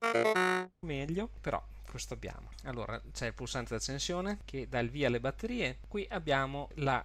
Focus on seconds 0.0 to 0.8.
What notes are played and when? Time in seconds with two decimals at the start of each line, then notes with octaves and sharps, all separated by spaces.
0.03 A#3
0.14 A#2
0.24 A3
0.35 F#3